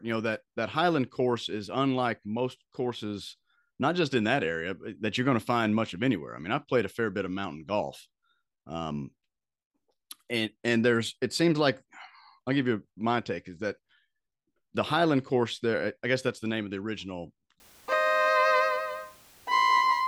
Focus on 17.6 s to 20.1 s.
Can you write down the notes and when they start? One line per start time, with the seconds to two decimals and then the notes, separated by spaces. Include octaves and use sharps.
17.89 C5 D#5
19.48 B5 C6